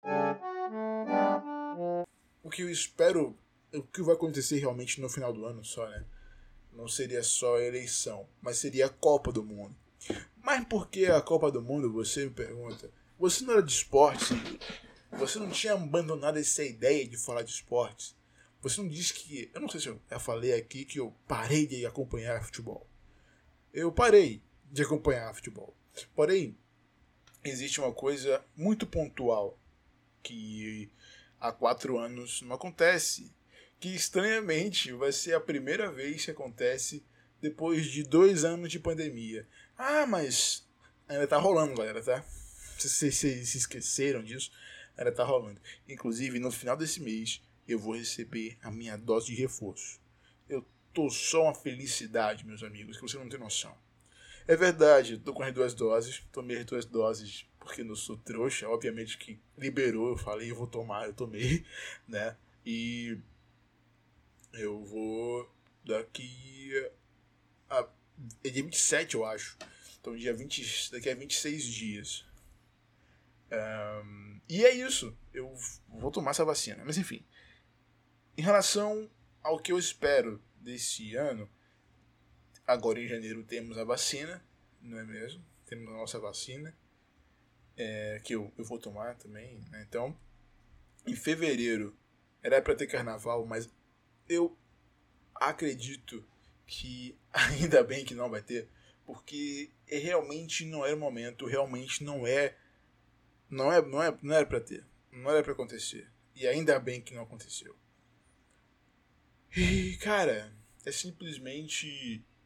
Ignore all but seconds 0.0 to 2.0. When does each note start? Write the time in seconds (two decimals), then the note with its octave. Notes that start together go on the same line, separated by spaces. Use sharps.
0.06 C#3 G3 D4 A4 G#5
0.40 F#4
0.68 A3
1.06 G3 G#3 B3 D4 D5
1.41 D4
1.72 F3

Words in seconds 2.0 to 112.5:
o que eu espero, o que vai acontecer realmente no final do ano só, né? Não seria só a eleição, mas seria a Copa do Mundo. Mas por que a Copa do Mundo, você me pergunta? Você não era de esportes? Você não tinha abandonado essa ideia de falar de esportes? Você não disse que. Eu não sei se eu falei aqui que eu parei de acompanhar futebol. Eu parei de acompanhar futebol. Porém, existe uma coisa muito pontual que há quatro anos não acontece. Que estranhamente vai ser a primeira vez que acontece depois de dois anos de pandemia. Ah, mas ainda tá rolando, galera, tá? Vocês se esqueceram disso? Ainda tá rolando. Inclusive, no final desse mês, eu vou receber a minha dose de reforço. Eu tô só uma felicidade, meus amigos, que você não tem noção. É verdade, tô com as duas doses, tomei as duas doses porque não sou trouxa, obviamente que liberou, eu falei, eu vou tomar, eu tomei, né? E eu vou daqui a. É dia 27, eu acho. Então, dia 20, daqui a 26 dias. Um, e é isso. Eu vou tomar essa vacina. Mas enfim. Em relação ao que eu espero desse ano, agora em janeiro temos a vacina, não é mesmo? Temos a nossa vacina, é, que eu, eu vou tomar também. Né? Então, em fevereiro era para ter carnaval, mas eu acredito que ainda bem que não vai ter, porque realmente não era o momento, realmente não é, não é, não é, não era para ter, não era para acontecer. E ainda bem que não aconteceu. E, cara, é simplesmente